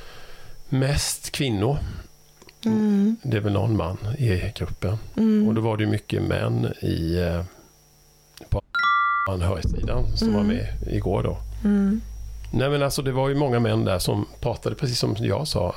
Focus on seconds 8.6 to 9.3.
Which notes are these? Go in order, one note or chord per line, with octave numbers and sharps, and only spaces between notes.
D6 F6 B6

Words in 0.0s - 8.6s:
mest kvinnor. Mm, Det är väl någon man i gruppen. mm, Och då var det mycket män i, eh, på